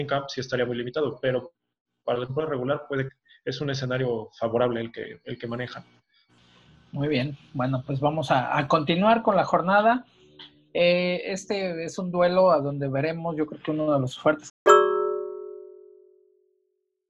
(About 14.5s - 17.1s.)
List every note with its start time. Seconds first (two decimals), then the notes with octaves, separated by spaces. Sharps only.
14.66 F#4 G#4 D5 A#5 C#6 E6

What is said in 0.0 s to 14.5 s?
camp sí estaría muy limitado, pero para la temporada regular puede, es un escenario favorable el que, el que manejan. Muy bien, bueno, pues vamos a, continuar con la jornada. Eh, este es un duelo a donde veremos, yo creo que uno de los fuertes